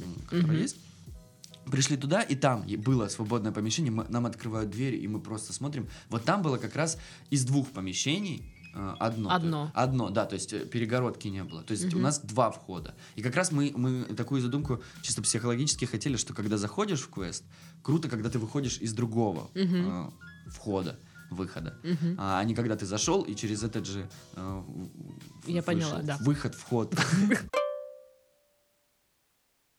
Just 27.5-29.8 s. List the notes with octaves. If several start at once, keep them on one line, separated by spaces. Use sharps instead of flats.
C5 D5